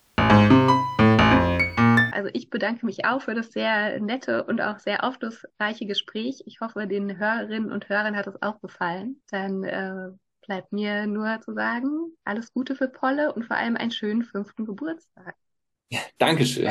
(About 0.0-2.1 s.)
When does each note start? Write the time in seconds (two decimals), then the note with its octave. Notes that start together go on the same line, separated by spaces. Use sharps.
0.18 A1
0.30 G#2
0.50 C3
0.68 B5
0.99 A2
1.19 A1
1.31 F2
1.60 C#7
1.77 A#2
1.97 A6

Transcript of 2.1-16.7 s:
Also ich bedanke mich auch für das sehr nette und auch sehr aufschlussreiche Gespräch. Ich hoffe, den Hörerinnen und Hörern hat es auch gefallen. Dann äh, bleibt mir nur zu sagen, alles Gute für Polle und vor allem einen schönen fünften Geburtstag. Ja, Dankeschön.